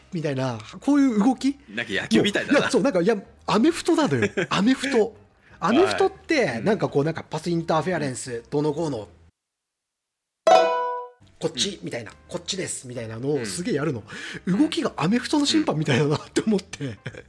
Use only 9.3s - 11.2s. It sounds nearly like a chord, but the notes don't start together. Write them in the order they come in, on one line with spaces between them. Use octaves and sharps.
E5 F#5 B4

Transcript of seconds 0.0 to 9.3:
みたいな、こういう動き？なんか野球みたいだなそう、なんか、いや、アメフトなのよ。アメフト。アメフトって、なんかこう、なんかパスインターフェアレンス、どうのこうの、